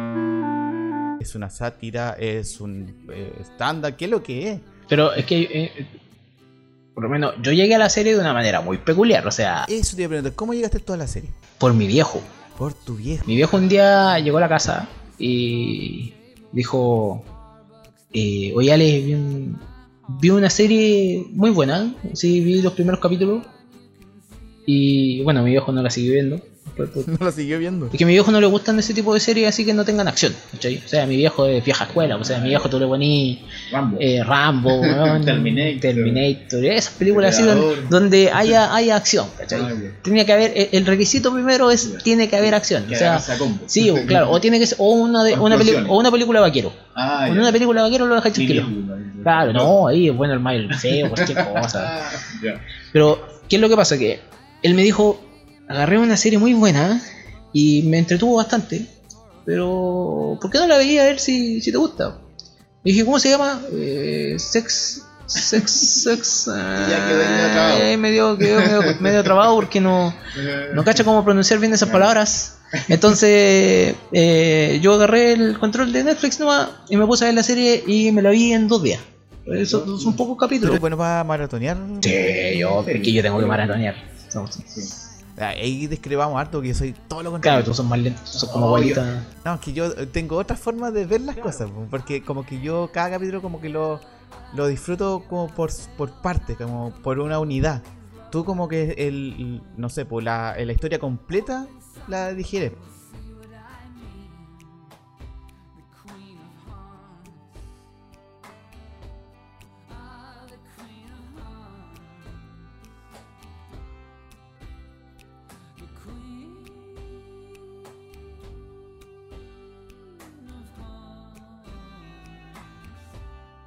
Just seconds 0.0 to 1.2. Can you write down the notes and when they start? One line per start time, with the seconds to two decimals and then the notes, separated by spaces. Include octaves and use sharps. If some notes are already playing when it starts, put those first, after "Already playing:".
Already playing: A#2
0.14 E4
0.42 D4
0.71 E4
0.91 D4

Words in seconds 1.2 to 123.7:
¿Es una sátira? ¿Es un eh, estándar? ¿Qué es lo que es? Pero es que. eh, por lo menos yo llegué a la serie de una manera muy peculiar. O sea, Eso te iba a preguntar. ¿Cómo llegaste a toda la serie? por mi viejo. Por tu viejo. Mi viejo un día llegó a la casa y dijo, eh, oye Ale, vi, un- vi una serie muy buena, sí, vi los primeros capítulos y bueno, mi viejo no la siguió viendo. Por- por- No la siguió viendo. Es que a mi viejo no le gustan ese tipo de series así que no tengan acción. ¿cachai? O sea, mi viejo es vieja escuela, o sea, mi viejo tú le poní Rambo. eh, Rambo, Terminator. Terminator, esas películas así donde, donde haya, haya acción. ¿cachai? Ah. Tenía que haber, el, requisito primero es, tiene que haber acción. Que O sea. Sí, o, claro, o tiene que ser o una, de, O una, o una película vaquero. Ah, Con ya. una película vaquero lo deja tranquilo. Claro, no, ahí es bueno el mal, el feo, cualquier cosa. Pero, ¿qué es lo que pasa? Que él me dijo, agarré una serie muy buena y me entretuvo bastante, pero ¿por qué no la veía a ver si, si te gusta? Y dije, ¿cómo se llama? Eh, sex... Sex... Sex... Ya quedó ahí medio trabado. eh, medio, quedó medio, medio trabado porque no... No cacha cómo pronunciar bien esas palabras. Entonces, eh, yo agarré el control de Netflix nomás y me puse a ver la serie y me la vi en dos días. Eso son pocos ¿Tú capítulos. eres bueno para maratonear? Sí, yo, es que yo tengo que maratonear. Sí. Ah, Ahí discrepamos harto, que yo soy todo lo Claro, contrario. tú sos más lento, tú sos como Oh, abuelita. No, es que yo tengo otra forma de ver las cosas, po, porque como que yo cada capítulo como que lo, lo disfruto como por, por partes, como por una unidad. Tú como que el, no sé, pues la, la historia completa la digieres.